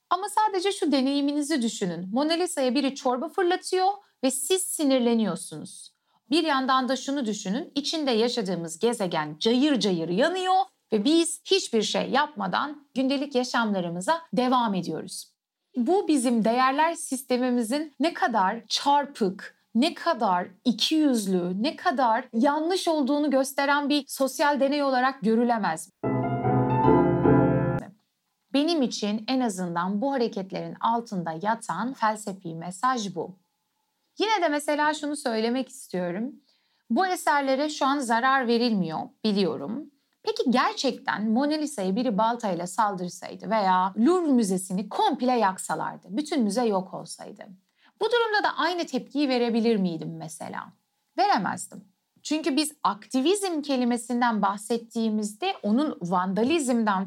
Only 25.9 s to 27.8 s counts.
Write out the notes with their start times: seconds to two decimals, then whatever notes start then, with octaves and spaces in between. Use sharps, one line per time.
26.03 C2 B2 G#3 B3 E5
26.23 F5
26.43 C2 B2 G#3 B3 F#5
26.70 A5
26.84 D2 C3 F3 B5
27.23 D2 C3 F3 B5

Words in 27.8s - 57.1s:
mi? Benim için en azından bu hareketlerin altında yatan felsefi mesaj bu. Yine de mesela şunu söylemek istiyorum. Bu eserlere şu an zarar verilmiyor biliyorum. Peki gerçekten Mona Lisa'ya biri baltayla saldırsaydı veya Louvre Müzesi'ni komple yaksalardı, bütün müze yok olsaydı. Bu durumda da aynı tepkiyi verebilir miydim mesela? Veremezdim. Çünkü biz aktivizm kelimesinden bahsettiğimizde onun vandalizmden